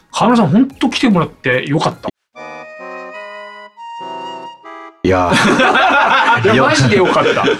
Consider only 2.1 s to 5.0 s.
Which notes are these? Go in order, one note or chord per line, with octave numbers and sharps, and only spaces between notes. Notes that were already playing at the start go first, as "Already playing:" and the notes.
D#2 B3 D#5 D6
F#3 C4
G#3 B5
A#5
C3 E3 F#3
E4 G4 G#4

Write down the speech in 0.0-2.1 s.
河村さん本当来てもらってよかった。